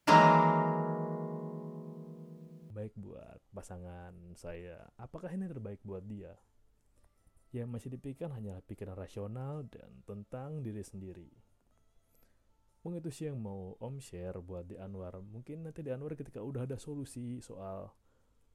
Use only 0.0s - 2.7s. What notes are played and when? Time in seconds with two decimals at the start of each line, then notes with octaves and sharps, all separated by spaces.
0.07 D#3 E3 F#3 G#3 A#3